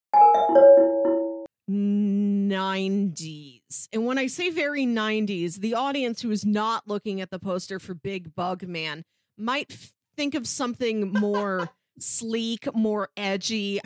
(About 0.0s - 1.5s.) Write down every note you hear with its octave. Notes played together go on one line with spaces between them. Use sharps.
G#5
A#4
E5
E4
C#5
E4
E4